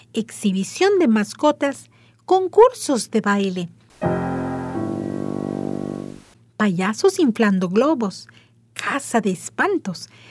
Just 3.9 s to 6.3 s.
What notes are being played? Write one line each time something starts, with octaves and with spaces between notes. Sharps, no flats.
F1 F2 D#5
G1 A2